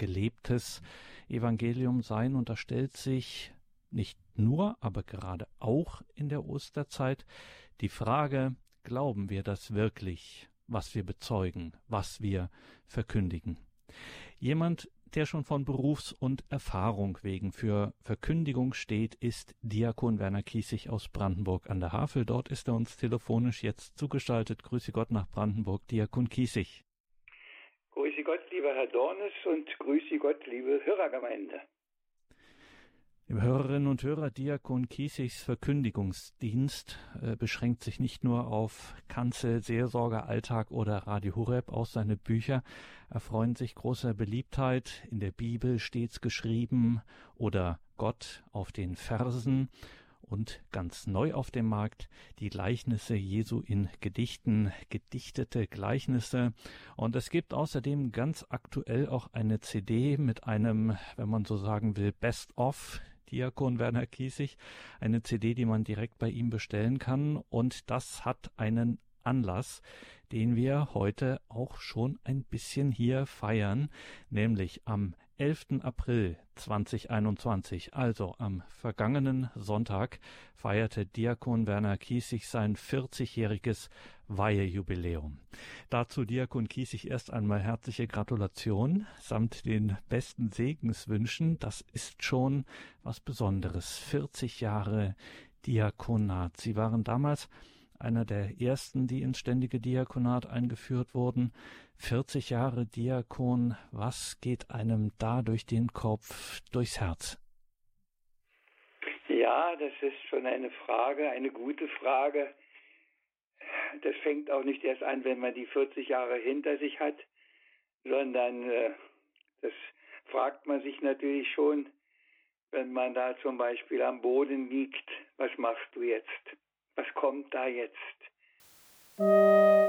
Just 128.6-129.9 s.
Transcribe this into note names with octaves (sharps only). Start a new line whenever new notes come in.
G3 D#5